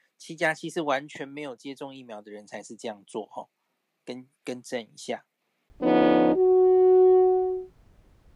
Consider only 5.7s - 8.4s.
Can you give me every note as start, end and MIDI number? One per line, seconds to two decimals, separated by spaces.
5.81 6.32 50
5.81 6.32 53
5.81 6.32 59
5.81 6.32 61
5.81 6.32 63
6.36 7.62 66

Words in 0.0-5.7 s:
七加七是完全没有接种疫苗的人才是这样做，哈，更更正一下。